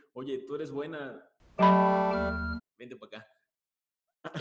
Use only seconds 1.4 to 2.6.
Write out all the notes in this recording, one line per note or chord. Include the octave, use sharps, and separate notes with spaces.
F#3 G3 A3 G4 G5 A5 B5
D#2 F6